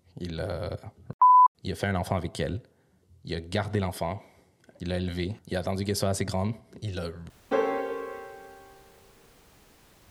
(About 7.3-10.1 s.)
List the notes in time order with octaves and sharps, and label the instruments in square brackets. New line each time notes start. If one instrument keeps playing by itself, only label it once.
[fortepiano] C#4 G4 A4 A#4 C5 C#5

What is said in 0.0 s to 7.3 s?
il a... il a fait un enfant avec elle, il a gardé l'enfant, il l'a élevé, il a attendu qu'elle soit assez grande, il l'a